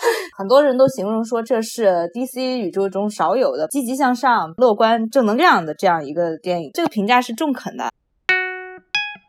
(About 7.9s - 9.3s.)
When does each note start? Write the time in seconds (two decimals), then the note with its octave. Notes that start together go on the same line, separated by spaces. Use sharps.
8.29 F#4
8.95 G#5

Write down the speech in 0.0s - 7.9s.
很多人都形容说这是 DC 宇宙中少有的积极向上、乐观、正能量的这样一个电影。这个评价是中肯的。